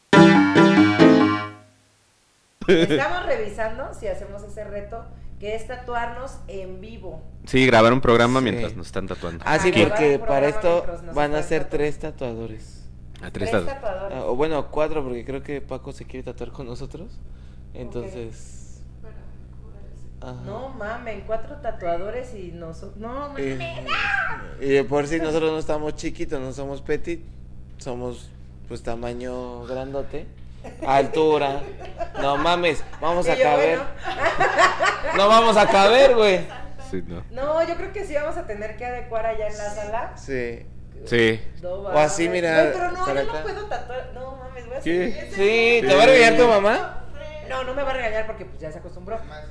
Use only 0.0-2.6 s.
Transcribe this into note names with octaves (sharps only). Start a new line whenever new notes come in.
E3 G3
G2
E3 G3
G#2
E3 A3 C4 D#4
G#2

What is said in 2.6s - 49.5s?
estamos revisando si hacemos ese reto, que es tatuarnos en vivo. Sí, grabar un programa Sí. mientras nos están tatuando. Ah, sí, porque para esto van a ser tatuando. tres tatuadores. A Tres tres tatu- tatuadores. Ah, o bueno, cuatro, porque creo que Paco se quiere tatuar con nosotros. Entonces. Ajá. No mamen, cuatro tatuadores y nosotros. No Y, mames. y por sí nosotros no estamos chiquitos, no somos petit, somos pues tamaño grandote, altura. No mames, vamos a yo, caber. bueno, No vamos a caber, güey. Sí, no. No, yo creo que sí vamos a tener que adecuar allá en la sala. Sí. Sí. No, O así, mira, pero no, yo no puedo tatuar. No mames, voy a ¿Qué? hacer- Sí, ¿te va a regañar tu mamá? No, no me va a regañar porque pues ya se acostumbró.